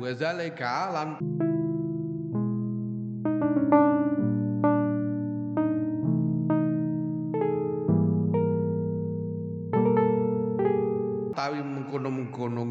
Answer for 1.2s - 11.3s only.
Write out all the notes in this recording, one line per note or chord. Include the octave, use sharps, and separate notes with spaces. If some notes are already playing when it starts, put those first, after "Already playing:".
Already playing: C3 D#3 G#3 F4
E4
B2 G#3
D#4
D4
C#4
D4
A#2 G3 A#3
D4
D#4
C3 E3 A3
D#4
A4
G#4
G#2 E3 G3 A#3
A#4
B2 G3 A#3 A4
A#4
A4
G4
G#4